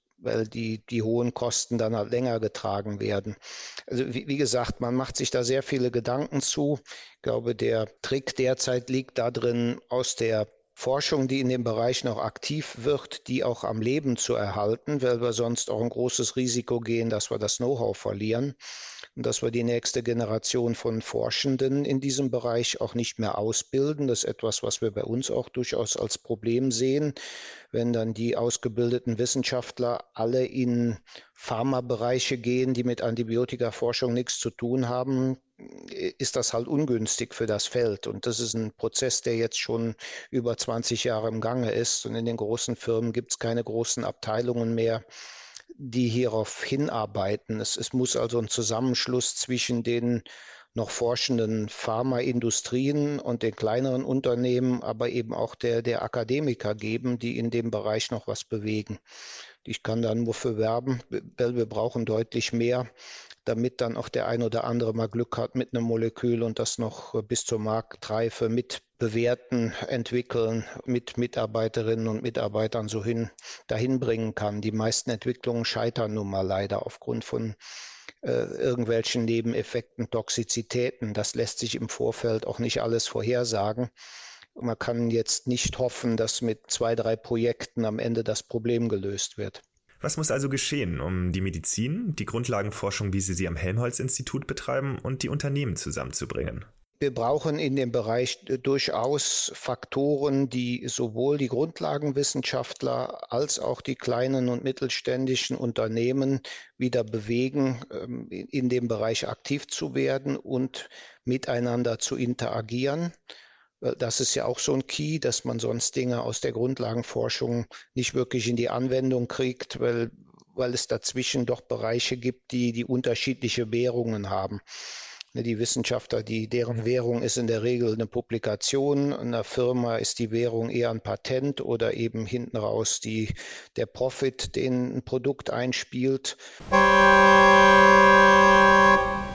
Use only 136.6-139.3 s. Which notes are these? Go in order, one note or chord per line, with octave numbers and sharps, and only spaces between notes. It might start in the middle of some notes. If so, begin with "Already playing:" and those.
G3 C5 C#5 G5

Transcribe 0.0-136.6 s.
weil die, die hohen Kosten dann halt länger getragen werden. Also wie, wie gesagt, man macht sich da sehr viele Gedanken zu. Ich glaube, der Trick derzeit liegt da drin, aus der Forschung, die in dem Bereich noch aktiv wird, die auch am Leben zu erhalten, weil wir sonst auch ein großes Risiko gehen, dass wir das Know-how verlieren und dass wir die nächste Generation von Forschenden in diesem Bereich auch nicht mehr ausbilden. Das ist etwas, was wir bei uns auch durchaus als Problem sehen, wenn dann die ausgebildeten Wissenschaftler alle in Pharmabereiche gehen, die mit Antibiotikaforschung nichts zu tun haben, ist das halt ungünstig für das Feld. Und das ist ein Prozess, der jetzt schon über 20 Jahre im Gange ist. Und in den großen Firmen gibt es keine großen Abteilungen mehr, die hierauf hinarbeiten. Es, es muss also ein Zusammenschluss zwischen den noch forschenden Pharmaindustrien und den kleineren Unternehmen, aber eben auch der, der Akademiker geben, die in dem Bereich noch was bewegen. Ich kann da nur für werben, weil wir brauchen deutlich mehr, damit dann auch der ein oder andere mal Glück hat mit einem Molekül und das noch bis zur Marktreife mit bewerten, entwickeln, mit Mitarbeiterinnen und Mitarbeitern so hin, dahin bringen kann. Die meisten Entwicklungen scheitern nun mal leider aufgrund von äh, irgendwelchen Nebeneffekten, Toxizitäten. Das lässt sich im Vorfeld auch nicht alles vorhersagen. Man kann jetzt nicht hoffen, dass mit zwei, drei Projekten am Ende das Problem gelöst wird. Was muss also geschehen, um die Medizin, die Grundlagenforschung, wie Sie sie am Helmholtz-Institut betreiben, und die Unternehmen zusammenzubringen? Wir brauchen in dem Bereich durchaus Faktoren, die sowohl die Grundlagenwissenschaftler als auch die kleinen und mittelständischen Unternehmen wieder bewegen, ähm, in dem Bereich aktiv zu werden und miteinander zu interagieren. Das ist ja auch so ein Key, dass man sonst Dinge aus der Grundlagenforschung nicht wirklich in die Anwendung kriegt, weil, weil es dazwischen doch Bereiche gibt, die die unterschiedliche Währungen haben. Ne, die Wissenschaftler, die, deren Währung ist in der Regel eine Publikation. In einer Firma ist die Währung eher ein Patent oder eben hinten raus die, der Profit, den ein Produkt einspielt.